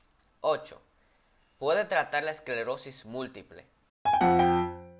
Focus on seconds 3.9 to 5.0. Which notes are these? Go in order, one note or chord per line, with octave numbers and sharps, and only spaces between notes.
G#5
G5
F2 F#5
G5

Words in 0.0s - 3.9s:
8. Puede tratar la esclerosis múltiple